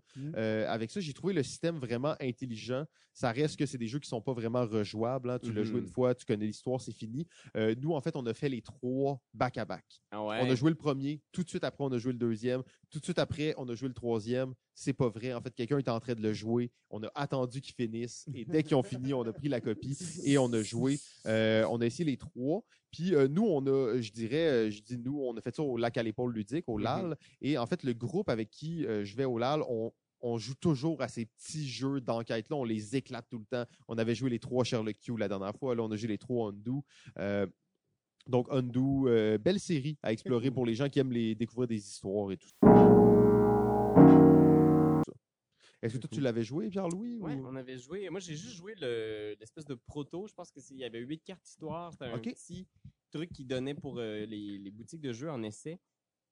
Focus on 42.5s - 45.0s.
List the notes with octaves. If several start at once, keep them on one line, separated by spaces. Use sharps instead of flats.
B1 A#2 G#3
F#2 D#3 F#3 A#3